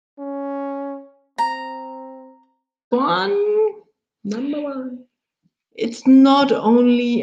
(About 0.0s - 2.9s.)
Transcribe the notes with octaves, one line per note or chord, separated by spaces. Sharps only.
C#4
C4 A#5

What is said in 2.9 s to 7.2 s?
one, Number one. It's not only